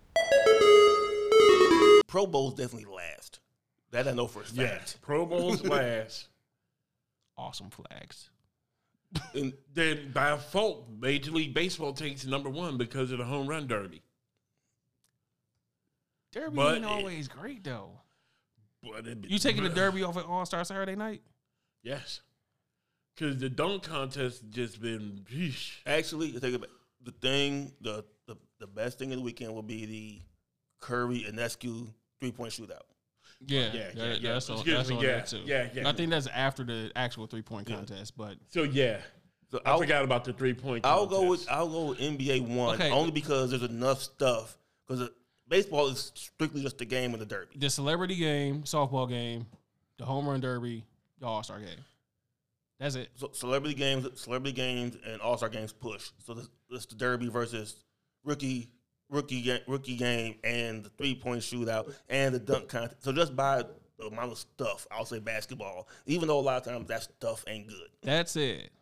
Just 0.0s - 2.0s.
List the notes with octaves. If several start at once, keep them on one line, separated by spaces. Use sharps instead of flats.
E5
C#5
A4
G#4
A4
G#4
F#4
F#4
E4
G#4